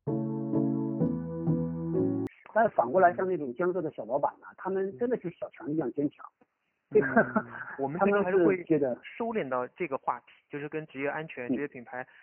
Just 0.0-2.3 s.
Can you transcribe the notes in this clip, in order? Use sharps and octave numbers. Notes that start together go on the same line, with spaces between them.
C#3 A3 C#4 E4
C#3 A3 C#4 E4
E2 E3 B3
E2 E3 B3
A2 F#3 C#4 F#4